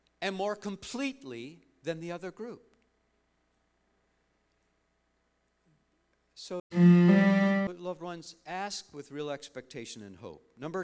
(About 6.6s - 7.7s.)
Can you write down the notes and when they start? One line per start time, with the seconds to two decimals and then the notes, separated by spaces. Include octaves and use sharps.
6.73 F3
7.08 G3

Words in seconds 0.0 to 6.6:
and more completely than the other group. So,